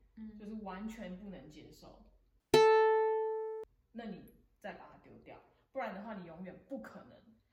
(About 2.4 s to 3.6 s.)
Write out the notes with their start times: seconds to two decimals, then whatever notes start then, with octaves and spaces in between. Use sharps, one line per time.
2.54 A4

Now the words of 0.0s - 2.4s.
嗯就是完全不能接受，